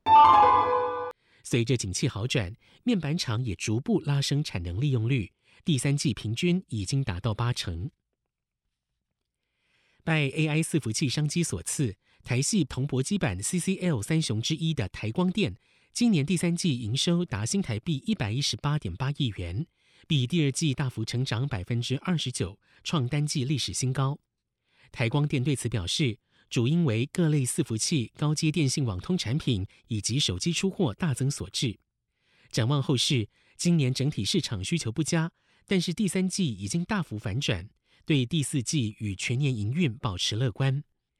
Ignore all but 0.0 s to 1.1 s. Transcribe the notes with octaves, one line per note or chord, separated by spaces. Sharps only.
A5
D6
C6
G#5
B4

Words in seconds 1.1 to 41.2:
随着景气好转，面板厂也逐步拉升产能利用率，第三季平均已经达到八成。拜 AI 伺服器商机所赐，台系蓬勃基板 CCL 三雄之一的台光电，今年第三季营收达新台币一百一十八点八亿元。比第二季大幅成长百分之二十九，创单季历史新高。台光电对此表示，主因为各类伺服器、高阶电信网通产品以及手机出货大增所致。展望后市，今年整体市场需求不佳，但是第三季已经大幅反转，对第四季与全年营运保持乐观。